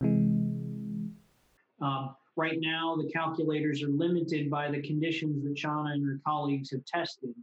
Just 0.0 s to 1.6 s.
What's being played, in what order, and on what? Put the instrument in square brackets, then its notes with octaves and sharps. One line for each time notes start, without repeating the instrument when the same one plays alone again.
[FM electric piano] C3 E3 G#3